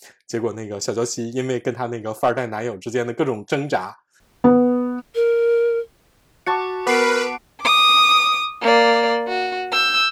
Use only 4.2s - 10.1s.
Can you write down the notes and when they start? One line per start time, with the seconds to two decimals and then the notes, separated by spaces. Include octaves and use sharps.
4.44 B3
5.15 A#4
6.47 F#4 A5 C#6 D6 C#7
6.87 B3 A#4 B4 D6 C7 D7
7.61 D6 D#6
8.61 A#3 D5
9.28 F#4
9.72 E6 G6